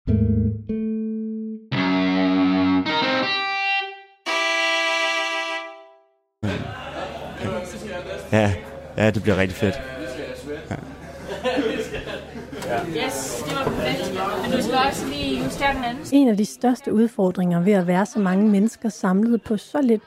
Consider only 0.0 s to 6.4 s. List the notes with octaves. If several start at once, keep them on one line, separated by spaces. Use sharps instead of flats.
D#2 G#2 A3 A#3
A3
C#2 F#2
D#4 A#4
C4 D#4
G4
E4 G4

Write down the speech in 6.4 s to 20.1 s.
Ja. Ja. ja, det bliver rigtig fedt. Ja. Yes, det var perfekt. Men du skal også lige justere den anden. En af de største udfordringer ved at være så mange mennesker samlet på så lidt